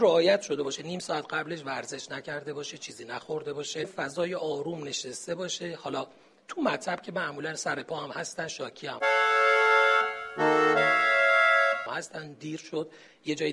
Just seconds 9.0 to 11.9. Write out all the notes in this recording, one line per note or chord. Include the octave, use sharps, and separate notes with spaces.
A4 C#5 F5 F#5
D#3 A#3 F#4 A4
C#5 E5 F5